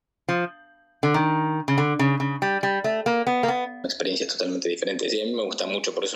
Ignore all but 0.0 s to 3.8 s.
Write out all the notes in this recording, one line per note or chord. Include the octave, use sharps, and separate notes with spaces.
F3
D3
D#3
C#3
D3
C#3
C#3
G3
G3
A3
A#3
B3
A#3
B3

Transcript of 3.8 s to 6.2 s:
experiencias totalmente diferentes. Y a mí me gusta mucho, por eso